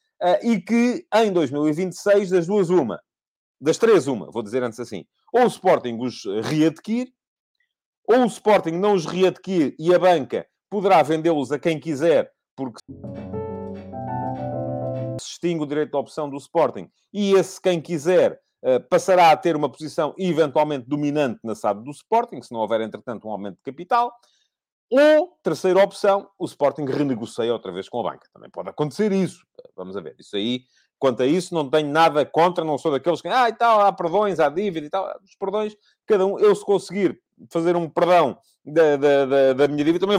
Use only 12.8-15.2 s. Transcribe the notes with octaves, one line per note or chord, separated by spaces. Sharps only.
F#1
F#2
F#2
F#2 A4
G3
G3
G3
B2 E5 G5
C2 F#5 A5
C4 E5 G5
B1 D5 F#5
A2 C5 E5
C4 D5 F#5
B1 C5 E5
A2